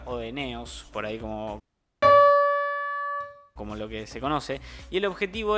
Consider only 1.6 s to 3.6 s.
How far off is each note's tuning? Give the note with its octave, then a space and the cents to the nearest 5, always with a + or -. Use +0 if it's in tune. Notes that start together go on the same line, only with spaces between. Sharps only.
D5 -45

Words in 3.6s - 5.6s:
como lo que se conoce, y el objetivo